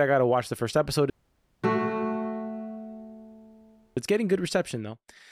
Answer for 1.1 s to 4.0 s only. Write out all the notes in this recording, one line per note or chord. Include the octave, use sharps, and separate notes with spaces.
A3 F#4